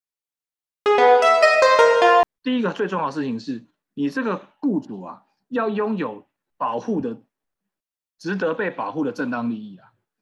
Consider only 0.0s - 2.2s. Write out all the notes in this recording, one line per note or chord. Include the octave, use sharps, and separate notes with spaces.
G#4
B3
E5
D#5
C5
A#4
F4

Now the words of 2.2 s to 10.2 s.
第一个最重要的事情是你这个雇主啊，要拥有保护的、值得被保护的正当利益啊。